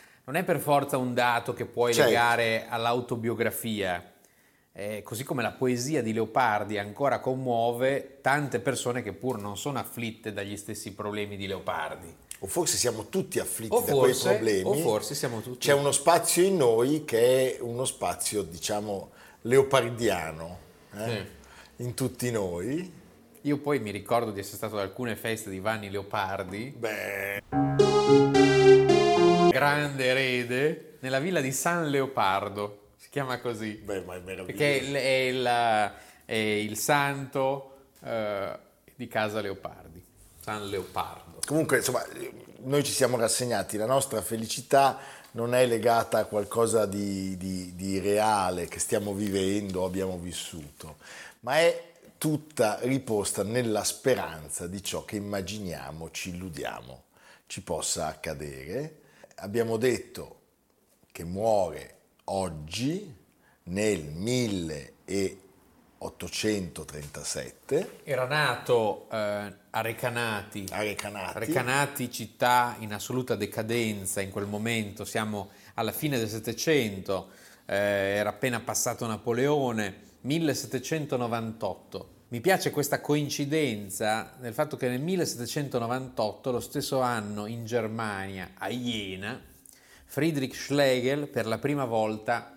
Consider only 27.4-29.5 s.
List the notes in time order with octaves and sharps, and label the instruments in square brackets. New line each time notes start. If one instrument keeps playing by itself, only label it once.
[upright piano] C#2
[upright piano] G#3 [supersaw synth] G#4
[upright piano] C#3
[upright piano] C#2 [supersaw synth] G4
[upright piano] C#2
[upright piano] G#3 [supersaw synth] F4
[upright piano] F3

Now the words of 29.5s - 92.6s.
grande erede, nella villa di San Leopardo, si chiama così, beh, ma è meraviglioso. perché è il- è il santo eh, di casa Leopardi, San Leopardo. Comunque, insomma, noi ci siamo rassegnati, la nostra felicità non è legata a qualcosa di, di- di reale che stiamo vivendo, abbiamo vissuto, ma è tutta riposta nella speranza di ciò che immaginiamo, ci illudiamo, ci possa accadere. Abbiamo detto che muore oggi nel 1837 Era nato eh, a Recanati, a Recanati. Recanati, città in assoluta decadenza in quel momento, siamo alla fine del Settecento, eh, era appena passato Napoleone, 1798. Mi piace questa coincidenza nel fatto che nel 1798, lo stesso anno in Germania, a Jena, Friedrich Schlegel per la prima volta